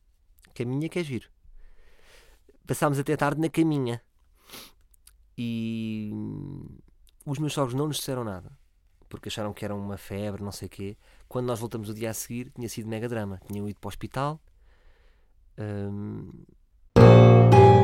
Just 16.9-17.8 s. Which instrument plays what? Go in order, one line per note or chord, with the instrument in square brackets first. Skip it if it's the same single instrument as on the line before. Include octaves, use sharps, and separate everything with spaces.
[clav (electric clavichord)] A#1 [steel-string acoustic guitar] A#3 F#4
[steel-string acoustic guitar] G2 G4 G#5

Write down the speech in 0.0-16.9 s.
Caminha que é giro. Passámos até tarde na caminha. E os meus sogros não nos disseram nada porque acharam que era uma febre, não sei o quê. Quando nós voltamos o dia a seguir, tinha sido mega drama. Tinham ido para o hospital, hum,